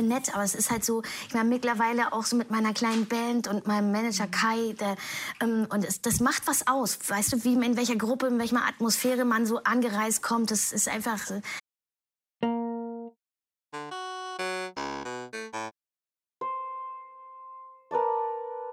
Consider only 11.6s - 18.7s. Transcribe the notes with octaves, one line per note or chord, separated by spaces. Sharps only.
A#3
D3
F#4
F#3
C#2
B2
A3
A2
C5
A#4 B4 D5 A5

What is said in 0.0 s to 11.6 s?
nett, aber es ist halt so, ich meine, mittlerweile auch so mit meiner kleinen Band und meinem Manager Kai, der, ähm, und es, das macht was aus. Weißt du, wie in welcher Gruppe, in welcher Atmosphäre man so angereist kommt, das ist einfach, äh,